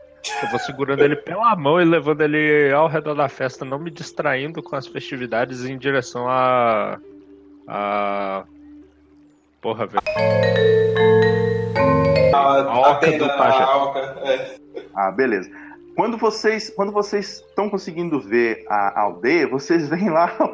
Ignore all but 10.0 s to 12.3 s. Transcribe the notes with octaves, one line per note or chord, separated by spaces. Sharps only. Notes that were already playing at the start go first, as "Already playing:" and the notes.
D#5
A2 F3 A3 C#5
C5
A#4
A4
A2 F3 A3 A4
A#4
F2 D#3 A3 C4 A#4 C#5
C#5
C5 D#5